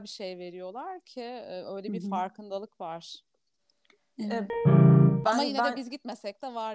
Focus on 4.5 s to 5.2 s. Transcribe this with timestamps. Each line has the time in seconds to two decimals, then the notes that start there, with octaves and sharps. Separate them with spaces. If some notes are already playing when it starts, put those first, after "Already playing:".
Already playing: A#4
4.65 C#3 E3 G3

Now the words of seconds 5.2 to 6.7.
ben, Ama yine ben... de biz gitmesek de var